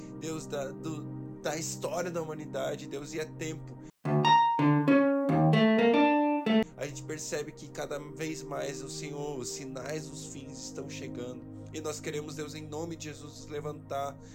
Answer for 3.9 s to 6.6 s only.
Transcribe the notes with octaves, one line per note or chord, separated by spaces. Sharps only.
D2
A#5
D3
C#4
D#2
A3
A#3
D4
A3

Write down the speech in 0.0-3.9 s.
Deus, da, do, da história da humanidade, Deus, e é tempo.